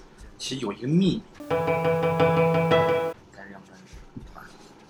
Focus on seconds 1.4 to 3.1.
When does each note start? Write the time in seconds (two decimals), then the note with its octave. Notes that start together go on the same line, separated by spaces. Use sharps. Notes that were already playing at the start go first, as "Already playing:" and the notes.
Already playing: D4
1.50 E3
1.67 E3
1.84 E3
2.03 E3
2.20 E3
2.37 E3
2.54 E3
2.71 E3 E5
2.89 E3